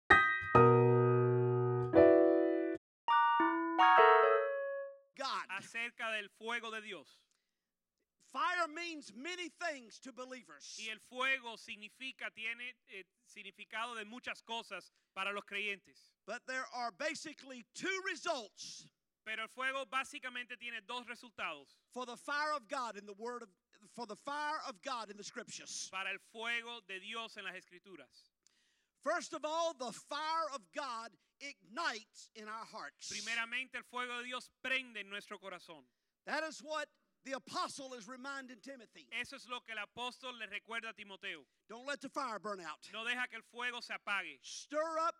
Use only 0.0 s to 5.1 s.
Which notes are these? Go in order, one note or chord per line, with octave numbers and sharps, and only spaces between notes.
D#6 G6 A#6 B6
B2 A#4 D#6
E4 F#4 B4 D5 E5
A#5 D6 F#6
E4
F#5 A#5 C#6 D#6 F6 G#6
A4 A#4 E5 D#6 E6 G6
C#5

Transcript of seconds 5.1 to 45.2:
God. acerca del fuego de Dios. Fire means many things to believers. Y el fuego significa, tiene eh, significado de muchas cosas para los creyentes. But there are basically two results Pero el fuego básicamente tiene dos resultados for the fire of God in the word of for the fire of God in the scriptures. para el fuego de Dios en las escrituras. First of all, the fire of God ignites in our hearts. Primeramente, el fuego de Dios prende en nuestro corazón. That is what the apostle is reminding Timothy. Eso es lo que el apóstol le recuerda a Timoteo. Don't let the fire burn out. No deja que el fuego se apague. Stir up